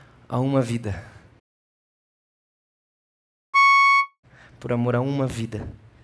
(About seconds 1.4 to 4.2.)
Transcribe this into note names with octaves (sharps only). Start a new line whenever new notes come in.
C#6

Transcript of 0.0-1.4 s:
a uma vida.